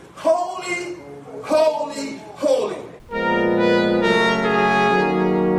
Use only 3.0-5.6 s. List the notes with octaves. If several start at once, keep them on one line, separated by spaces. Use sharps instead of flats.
A#2 F3 G#3 B3 A#4
B4
C#3 F#3 A3 C#4 A#4
G#4
D#3 F#3 A#3 C#4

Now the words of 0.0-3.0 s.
Holy, holy, holy.